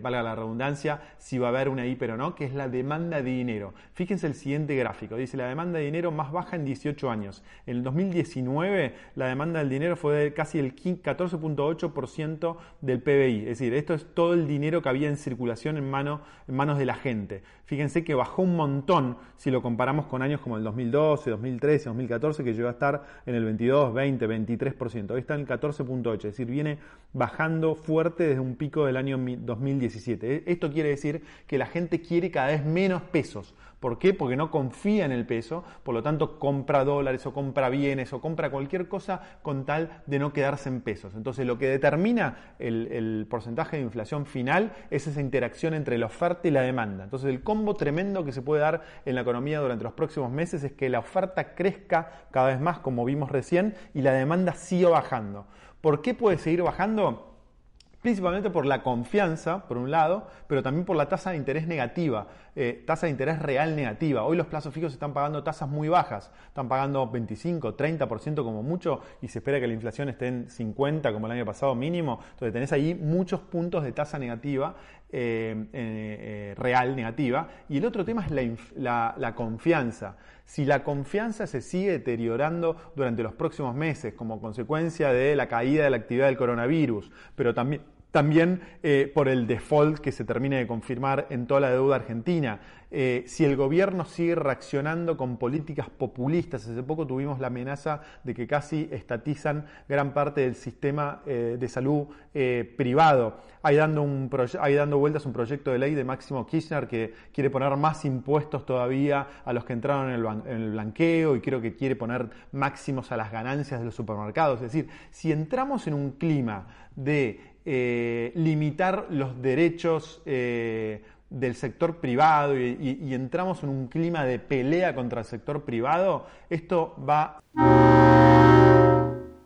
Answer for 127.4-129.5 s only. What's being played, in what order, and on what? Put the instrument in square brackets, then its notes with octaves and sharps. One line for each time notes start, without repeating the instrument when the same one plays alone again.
[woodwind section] D#2 B2 C4 D#4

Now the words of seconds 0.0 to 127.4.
valga la redundancia, si va a haber una hiper o no, que es la demanda de dinero. Fíjense el siguiente gráfico, dice la demanda de dinero más baja en 18 años. En el 2019 la demanda del dinero fue de casi el 14.8% del PBI, es decir, esto es todo el dinero que había en circulación en, mano, en manos de la gente. Fíjense que bajó un montón si lo comparamos con años como el 2012, 2013, 2014, que llegó a estar en el 22, 20, 23%. Hoy está en el 14.8, es decir, viene bajando fuerte desde un pico del año 2017. E, esto quiere decir que la gente quiere cada vez menos pesos. ¿Por qué? Porque no confía en el peso, por lo tanto compra dólares o compra bienes o compra cualquier cosa con tal de no quedarse en pesos. Entonces lo que determina el, el porcentaje de inflación final es esa interacción entre la oferta y la demanda. Entonces el combo tremendo que se puede dar en la economía durante los próximos meses es que la oferta crezca cada vez más, como vimos recién, y la demanda siga bajando. ¿Por qué puede seguir bajando? Principalmente por la confianza, por un lado, pero también por la tasa de interés negativa, eh, tasa de interés real negativa. Hoy los plazos fijos están pagando tasas muy bajas, están pagando 25, 30% como mucho y se espera que la inflación esté en 50 como el año pasado mínimo. Entonces tenés ahí muchos puntos de tasa negativa, eh, eh, real negativa. Y el otro tema es la, la confianza. Si la confianza se sigue deteriorando durante los próximos meses como consecuencia de la caída de la actividad del coronavirus, pero también también eh, por el default que se termine de confirmar en toda la deuda argentina. Eh, si el gobierno sigue reaccionando con políticas populistas, hace poco tuvimos la amenaza de que casi estatizan gran parte del sistema eh, de salud privado. Hay dando, un hay dando vueltas un proyecto de ley de Máximo Kirchner que quiere poner más impuestos todavía a los que entraron en el, en el blanqueo y creo que quiere poner máximos a las ganancias de los supermercados. Es decir, si entramos en un clima de eh, limitar los derechos eh, del sector privado y, entramos en un clima de pelea contra el sector privado, esto va a